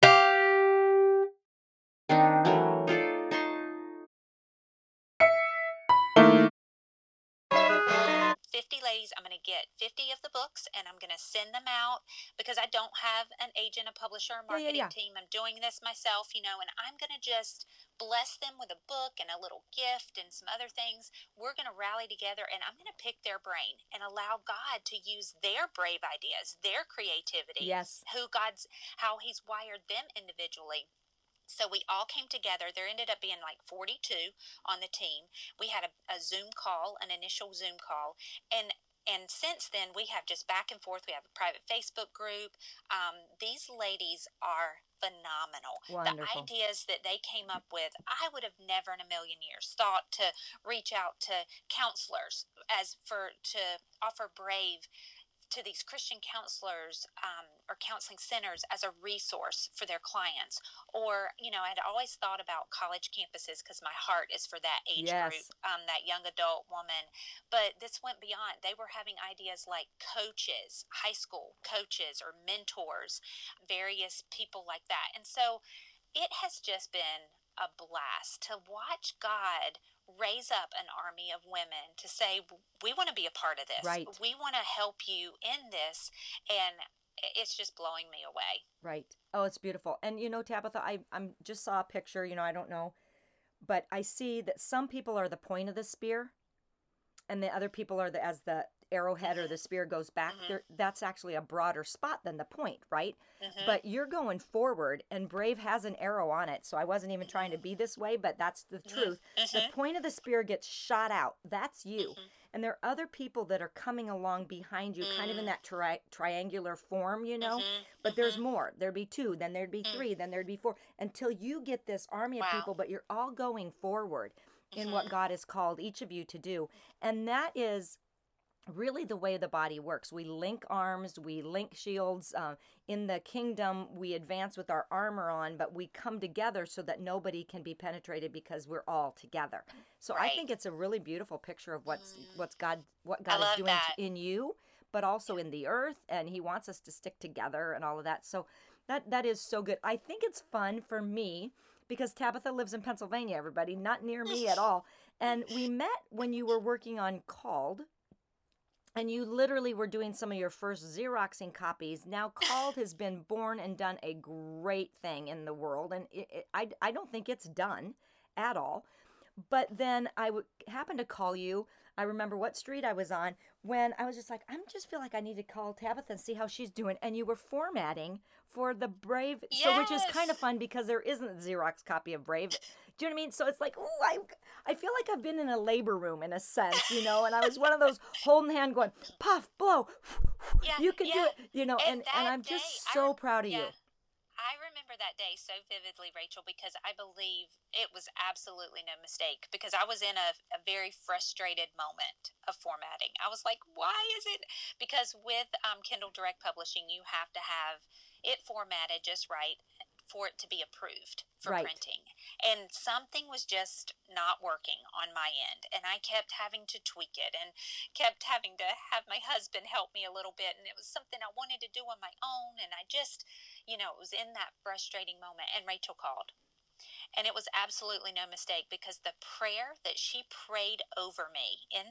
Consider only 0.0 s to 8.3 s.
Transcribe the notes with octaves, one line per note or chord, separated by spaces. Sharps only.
G4 F5
D#3 C4 D4 D#4
E3 F#3 A3 A#4
D#4 F4 A4 D5
D#4 A5 C6 C#6
E5 C#7
B5
D#3 A3 A#3 E4 G7
F#3 D#4 C#5 E5 B5
G#4 F#6
F#3 A3 B3
D#4
C6 A6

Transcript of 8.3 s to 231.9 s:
50 ladies. I'm going to get 50 of the books and I'm going to send them out because I don't have an agent, a publisher, a Yeah, yeah, marketing yeah. team. I'm doing this myself, you know, and I'm going to just bless them with a book and a little gift and some other things. We're going to rally together and I'm going to pick their brain and allow God to use their brave ideas, their creativity, Yes. who God's, how He's wired them individually. So we all came together. There ended up being like 42 on the team. We had a, a Zoom call, an initial Zoom call, and and since then we have just back and forth. We have a private Facebook group. Um, these ladies are phenomenal. Wonderful. The ideas that they came up with, I would have never in a million years thought to reach out to counselors as for to offer Brave to these Christian counselors um, or counseling centers as a resource for their clients. Or, you know, I'd always thought about college campuses because my heart is for that age Yes. group, um, that young adult woman. But this went beyond. They were having ideas like coaches, high school coaches or mentors, various people like that. And so it has just been a blast to watch God raise up an army of women to say, we want to be a part of this. Right. We want to help you in this. And it's just blowing me away. Right. Oh, it's beautiful. And you know, Tabitha, I I'm just saw a picture, you know, I don't know, but I see that some people are the point of the spear and the other people are the as the arrowhead or the mm-hmm. spear goes back mm-hmm. there that's actually a broader spot than the point right? Mm-hmm. But you're going forward and brave has an arrow on it so i wasn't even trying to be this way but that's the truth. The point of the spear gets shot out. That's you. And there are other people that are coming along behind you kind of in that tri- triangular form you know? But there's more. There'd be two then there'd be mm. three then there'd be four until you get this army of Wow. people but you're all going forward in what god has called each of you to do. And that is really the way the body works. We link arms, we link shields. Um, in the kingdom, we advance with our armor on, but we come together so that nobody can be penetrated because we're all together. So I think it's a really beautiful picture of what's what's God what God is doing that. in you, but also in the earth, and He wants us to stick together and all of that. So that that is so good. I think it's fun for me because Tabitha lives in Pennsylvania. Everybody, not near me at all, and we met when you were working on Called and you literally were doing some of your first Xeroxing copies. Now, Called has been born and done a great thing in the world, and it, it, I, I don't think it's done at all. But then I would happen to call you. I remember what street I was on when I was just like, I just feel like I need to call Tabitha and see how she's doing. And you were formatting for the Brave, so which is kind of fun because there isn't a Xerox copy of Brave. Do you know what I mean? So it's like, oh, I, I feel like I've been in a labor room in a sense, you know. And I was one of those holding hand, going puff, blow. Yeah, you can yeah. do it, you know. And and, that I'm day, just so rem- proud of yeah. you. I remember that day so vividly, Rachel, because I believe it was absolutely no mistake. Because I was in a, a very frustrated moment of formatting. I was like, why is it? Because with um, Kindle Direct Publishing, you have to have it formatted just right for it to be approved for Right. printing. And something was just not working on my end. And I kept having to tweak it and kept having to have my husband help me a little bit. And it was something I wanted to do on my own. And I just, you know, it was in that frustrating moment. And Rachel called. And it was absolutely no mistake because the prayer that she prayed over me in